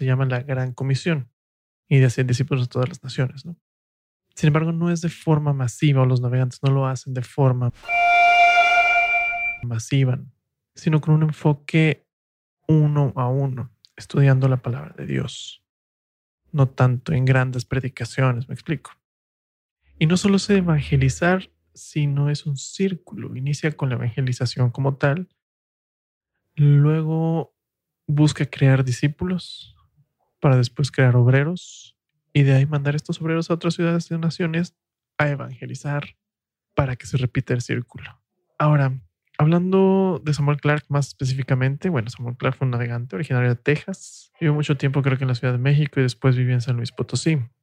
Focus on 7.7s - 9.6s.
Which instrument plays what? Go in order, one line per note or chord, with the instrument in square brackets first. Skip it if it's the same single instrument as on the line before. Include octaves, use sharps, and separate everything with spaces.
[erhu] F5 [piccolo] D7